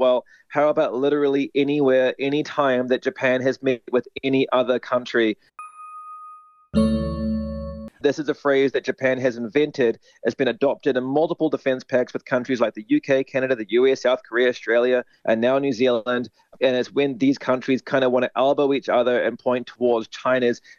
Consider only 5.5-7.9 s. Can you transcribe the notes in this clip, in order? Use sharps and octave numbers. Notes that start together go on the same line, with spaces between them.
D#6
D2 E3 A3 C#5 C#6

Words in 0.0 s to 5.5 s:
Well, how about literally anywhere, anytime that Japan has met with any other country?